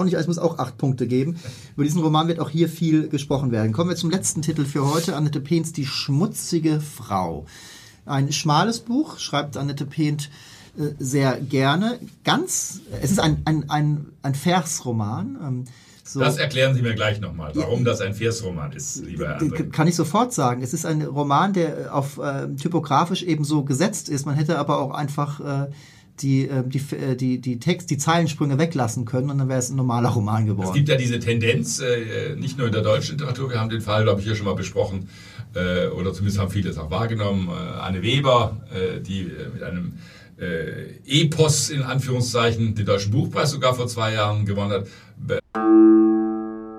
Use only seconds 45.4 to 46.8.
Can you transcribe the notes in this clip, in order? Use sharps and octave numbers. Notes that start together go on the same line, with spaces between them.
A2